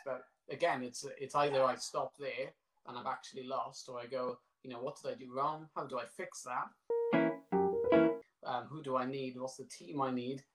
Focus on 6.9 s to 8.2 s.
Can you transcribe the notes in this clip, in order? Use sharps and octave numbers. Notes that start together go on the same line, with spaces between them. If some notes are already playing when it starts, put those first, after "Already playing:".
Already playing: A#4
E3 A#3 C#4 E4
F#2 G4
A#4
B4
E3 A#3 C#4 E4 A#4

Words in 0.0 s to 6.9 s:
But again, it's it's either I stop there and I've actually lost, or I go, you know, what did I do wrong? How do I fix that?